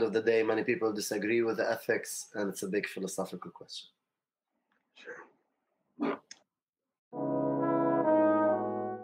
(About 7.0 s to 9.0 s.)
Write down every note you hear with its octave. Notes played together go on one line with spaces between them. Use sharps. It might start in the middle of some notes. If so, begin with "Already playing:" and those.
C#3 E3 G#3 B3 D#4
E4
A2 G#3 B3 D#4
F#4